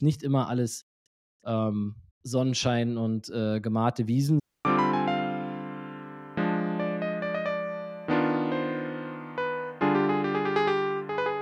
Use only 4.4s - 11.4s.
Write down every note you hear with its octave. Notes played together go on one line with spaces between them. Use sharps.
D3 G3 C4 F4 D6
B5
G#5
F5
F3 G#3 D4
D5
D#5
D5
D#5
D5
D#3 B3 D4 F4
C5
B4
D3 G3 D4 F4 G#4
G4
G#4
G4
G#4
G4
G#4
G4
G#4
B4
G#4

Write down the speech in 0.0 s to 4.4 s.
nicht immer alles ähm, Sonnenschein und äh, gemalte Wiesen,